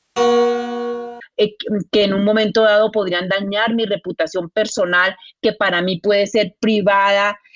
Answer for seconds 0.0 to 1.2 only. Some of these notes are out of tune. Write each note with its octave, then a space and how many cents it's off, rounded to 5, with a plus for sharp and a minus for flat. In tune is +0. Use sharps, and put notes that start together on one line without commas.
A#3 +40 F#4 +0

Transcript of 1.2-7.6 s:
eh, que en un momento dado podrían dañar mi reputación personal, que para mí puede ser privada